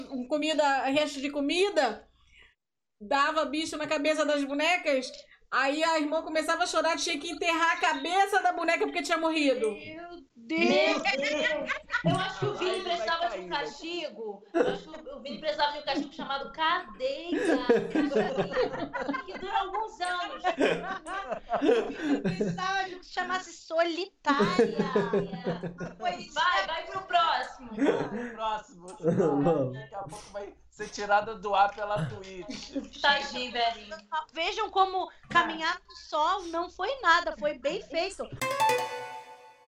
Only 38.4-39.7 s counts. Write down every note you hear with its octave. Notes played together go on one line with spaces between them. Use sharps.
C5
C#5
A5
B4
F#5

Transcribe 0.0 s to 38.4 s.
comida, resto de comida, dava bicho na cabeça das bonecas, aí a irmã começava a chorar, tinha que enterrar a cabeça da boneca porque tinha morrido. Meu Meu Deus! Eu acho que o Vini precisava de um cair, castigo. Eu acho que o Vini precisava de um castigo chamado cadeia. Que dura alguns anos. Precisava de um que se chamasse solitária. Pois Vai, vai pro próximo. Vamos. Daqui a pouco vai ser tirada do ar pela Twitch. Tadinho, velhinho. Vejam como caminhar no sol não foi nada, foi bem feito.